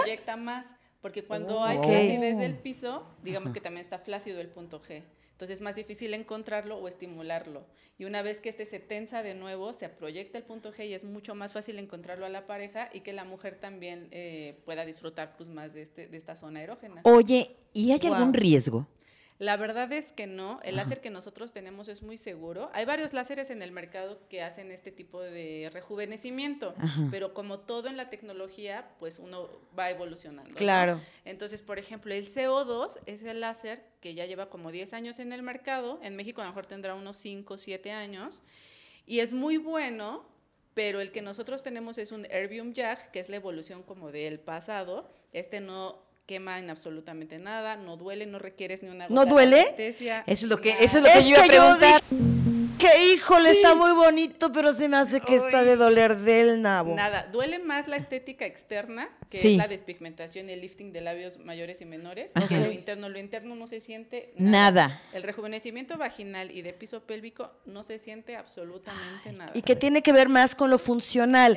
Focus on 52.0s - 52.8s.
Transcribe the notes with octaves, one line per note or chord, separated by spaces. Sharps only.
C4
F2 C3 F3 A#3
A#3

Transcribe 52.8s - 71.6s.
dije, híjole, está muy bonito, pero se me hace que está de doler del nabo. Nada, duele más la estética externa, que Sí. es la despigmentación y el lifting de labios mayores y menores, Ajá. que lo interno. Lo interno no se siente Nada. El rejuvenecimiento vaginal y de piso pélvico no se siente absolutamente nada. Y que tiene que ver más con lo funcional.